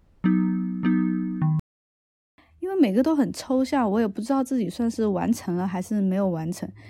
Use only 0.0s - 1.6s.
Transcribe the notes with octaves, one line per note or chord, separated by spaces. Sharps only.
F#3 B3 D#4
F#3 B3 D#4
D#3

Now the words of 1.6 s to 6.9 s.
因为每个都很抽象，我也不知道自己算是完成了还是没有完成，